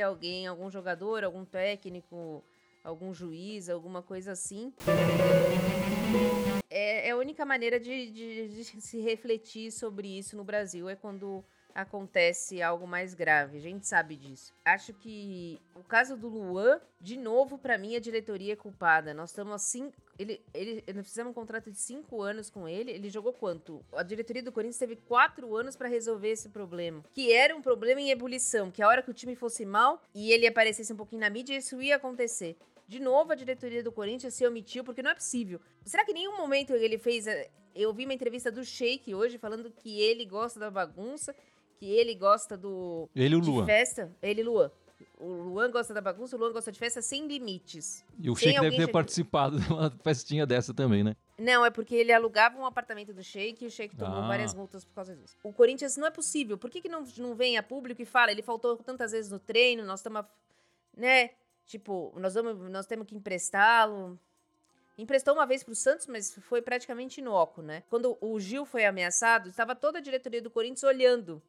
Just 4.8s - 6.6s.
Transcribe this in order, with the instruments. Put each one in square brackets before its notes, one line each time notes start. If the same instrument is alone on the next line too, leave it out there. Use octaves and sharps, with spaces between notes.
[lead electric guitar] E3 [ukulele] C5 D5
[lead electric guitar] F3 [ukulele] B4 C#5
[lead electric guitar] E3 [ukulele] C5
[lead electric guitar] F3 [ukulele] B4 C#5
[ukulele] B4 C#5
C5
[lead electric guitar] F#3
G3
G3
G#3
A3
[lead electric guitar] G#3 [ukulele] B4
[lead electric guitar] G3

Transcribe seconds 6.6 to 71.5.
É, é a única maneira de, de, de se refletir sobre isso no Brasil, é quando acontece algo mais grave. A gente sabe disso. Acho que o caso do Luan, de novo, para mim, a diretoria é culpada. Nós estamos assim. Ele, ele, nós fizemos um contrato de cinco anos com ele. Ele jogou quanto? A diretoria do Corinthians teve quatro anos para resolver esse problema. Que era um problema em ebulição. Que a hora que o time fosse mal e ele aparecesse um pouquinho na mídia, isso ia acontecer. De novo, a diretoria do Corinthians se omitiu, porque não é possível. Será que em nenhum momento ele fez. Eu vi uma entrevista do Sheik hoje falando que ele gosta da bagunça que ele gosta do. Ele e o Luan. festa. Ele e Luan. O Luan gosta da bagunça, o Luan gosta de festa sem limites. E o Sheik deve ter participado de uma festinha dessa também, né? Não, é porque ele alugava um apartamento do Sheik e o Sheik tomou ah. várias multas por causa disso. O Corinthians não é possível. Por que, que não, não vem a público e fala? Ele faltou tantas vezes no treino, nós estamos. Né? Tipo, nós, vamos, nós temos que emprestá-lo. Emprestou uma vez pro Santos, mas foi praticamente inócuo, né? Quando o Gil foi ameaçado, estava toda a diretoria do Corinthians olhando.